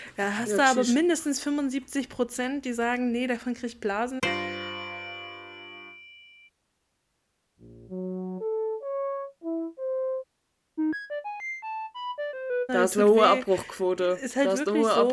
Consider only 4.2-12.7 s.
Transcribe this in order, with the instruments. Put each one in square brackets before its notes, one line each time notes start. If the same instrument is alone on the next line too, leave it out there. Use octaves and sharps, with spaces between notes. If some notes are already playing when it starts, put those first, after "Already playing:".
[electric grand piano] G2 F4 A#6 [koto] C5 [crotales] D7 F#7
[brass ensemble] A#1
F#3
A4
C#5
E4
C5
[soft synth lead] D#4
G#6
D5
G#5
C7
A5
B5
D5
C5
B4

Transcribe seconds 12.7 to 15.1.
Da ist eine hohe weh. Abbruchquote. Ist halt da wirklich ist eine hohe so.